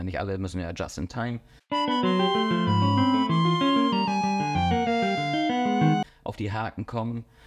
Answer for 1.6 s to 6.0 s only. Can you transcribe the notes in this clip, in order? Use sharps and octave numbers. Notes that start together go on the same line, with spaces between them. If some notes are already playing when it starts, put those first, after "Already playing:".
D4 B5
B3 B5
F#3 C6
G4
A3
F3
G#2 B5
C#4
C4
A3
E3 C6
F4
C#4
A#3
G3 A#5
G3 G#5
G3
D3
F2 G5
A#3 F#5
A#3 F5
G3
D3
D#4
B3 F#5
G#3
D#3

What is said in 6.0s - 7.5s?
auf die Haken kommen.